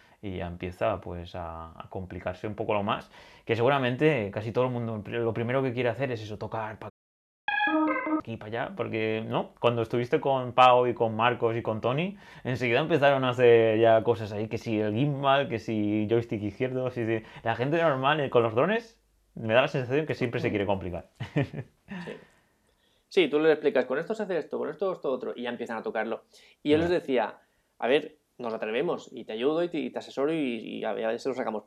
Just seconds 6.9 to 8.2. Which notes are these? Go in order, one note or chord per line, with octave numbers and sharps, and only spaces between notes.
G#5
D#4
C5
D#4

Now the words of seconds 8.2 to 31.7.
aquí, para allá, porque no, cuando estuviste con Pau y con Marcos y con Tony, enseguida empezaron a hacer ya cosas ahí, que si el gimbal, que si joystick izquierdo, si, la gente normal eh, con los drones me da la sensación que siempre se quiere complicar. Sí. Sí, tú le explicas, con esto se hace esto, con esto esto otro, y ya empiezan a tocarlo. Y él les decía, a ver, nos atrevemos y te ayudo y te, asesoro y, a veces lo sacamos.